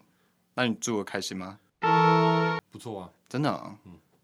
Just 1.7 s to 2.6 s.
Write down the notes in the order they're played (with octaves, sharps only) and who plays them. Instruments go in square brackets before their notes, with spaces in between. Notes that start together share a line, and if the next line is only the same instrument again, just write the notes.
[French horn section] E3 [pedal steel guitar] A4 [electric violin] A#4 C#6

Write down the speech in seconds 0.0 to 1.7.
那你住的开心吗？